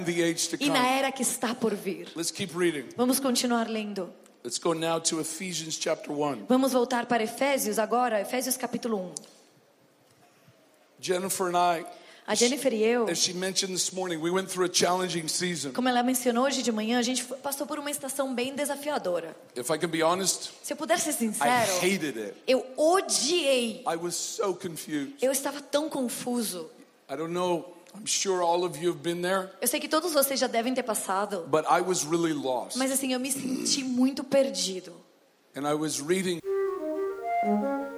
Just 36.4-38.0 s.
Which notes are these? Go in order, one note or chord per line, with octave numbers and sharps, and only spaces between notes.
G4
F#4
D#4
G4
A#4
F5
G#3
C#4
A#4